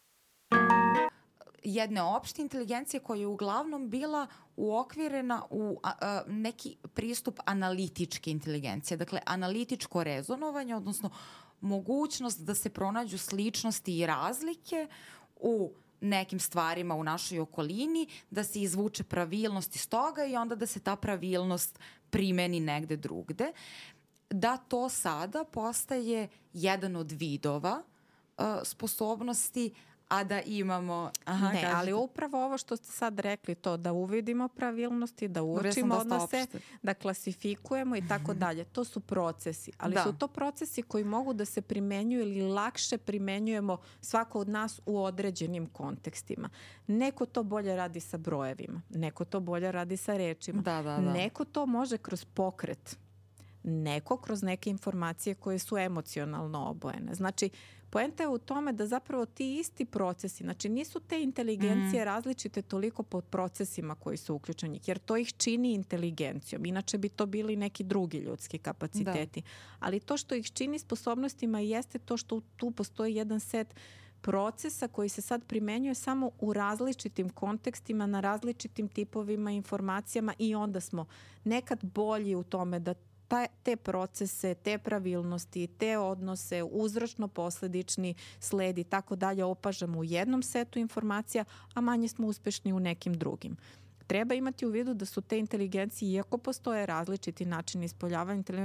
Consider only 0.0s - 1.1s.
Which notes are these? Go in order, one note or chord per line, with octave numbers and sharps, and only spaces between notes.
A2 F#3 A#3 D6 G#6
A#5
B3 D#4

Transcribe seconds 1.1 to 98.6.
jedne opšte inteligencije koja je uglavnom bila uokvirena u a, a, neki pristup analitičke inteligencije, dakle analitičko rezonovanje, odnosno mogućnost da se pronađu sličnosti i razlike u nekim stvarima u našoj okolini, da se izvuče pravilnost iz toga i onda da se ta pravilnost primeni negde drugde, da to sada postaje jedan od vidova uh, sposobnosti, a da imamo... Aha, ne, kažete. ali upravo ovo što ste sad rekli, to da uvidimo pravilnosti, da učimo da odnose, opšte. da klasifikujemo i tako dalje. To su procesi, ali da. su to procesi koji mogu da se primenjuju ili lakše primenjujemo svako od nas u određenim kontekstima. Neko to bolje radi sa brojevima, neko to bolje radi sa rečima, da, da, da. neko to može kroz pokret neko kroz neke informacije koje su emocionalno obojene. Znači, poenta je u tome da zapravo ti isti procesi, znači nisu te inteligencije mm. različite toliko po procesima koji su uključeni, jer to ih čini inteligencijom. Inače bi to bili neki drugi ljudski kapaciteti. Da. Ali to što ih čini sposobnostima jeste to što tu postoji jedan set procesa koji se sad primenjuje samo u različitim kontekstima, na različitim tipovima informacijama i onda smo nekad bolji u tome da ta, te procese, te pravilnosti, te odnose, uzročno-posledični sled i tako dalje opažamo u jednom setu informacija, a manje smo uspešni u nekim drugim. Treba imati u vidu da su te inteligencije, iako postoje različiti načini ispoljavanja